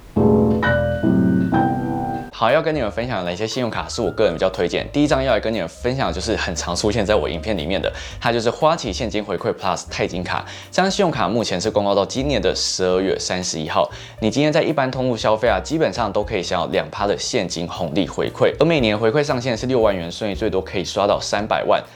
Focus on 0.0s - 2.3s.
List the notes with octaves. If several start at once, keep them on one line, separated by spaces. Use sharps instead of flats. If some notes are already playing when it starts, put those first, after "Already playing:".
A1 E2 G2 B2 G#3 A3
E1 D5 F5 F#6 G6 A#6
F#2 A2 C3 G3
G1 C2 E3 G5 G6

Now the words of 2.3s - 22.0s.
好，要跟你们分享哪些信用卡是我个人比较推荐。第一张要来跟你们分享的就是很常出现在我影片里面的，它就是花旗现金回馈 Plus 钛金卡。这张信用卡目前是公告到今年的十二月三十一号，你今天在一般通路消费啊，基本上都可以享有两趴的现金红利回馈，而每年回馈上限是六万元，所以最多可以刷到三百万。